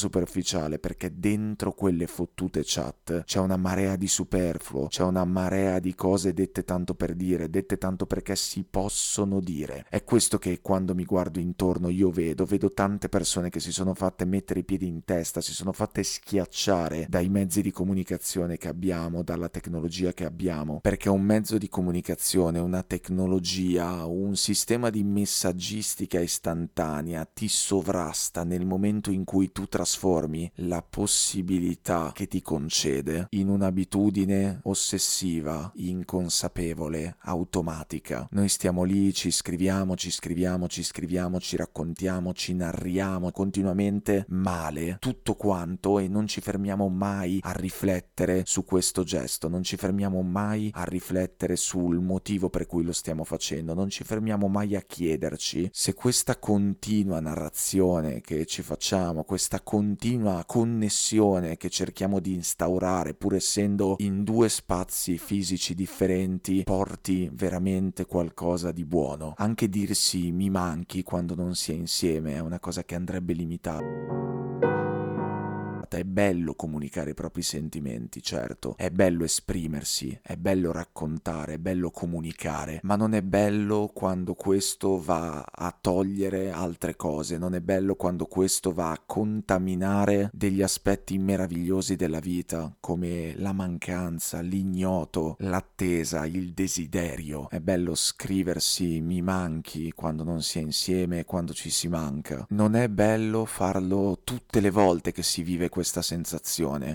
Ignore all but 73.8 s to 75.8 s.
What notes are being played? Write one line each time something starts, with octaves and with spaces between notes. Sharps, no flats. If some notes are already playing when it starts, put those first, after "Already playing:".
Already playing: D#2 C#3 F#3 A#4
D#2 C#3 F#3
G#2 D#3 F#3 B4
G#2 D#3 F#3